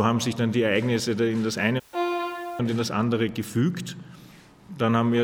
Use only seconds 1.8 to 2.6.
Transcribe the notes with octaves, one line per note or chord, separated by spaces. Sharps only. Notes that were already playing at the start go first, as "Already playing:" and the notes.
F4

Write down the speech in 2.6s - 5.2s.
und in das andere gefügt dann haben wir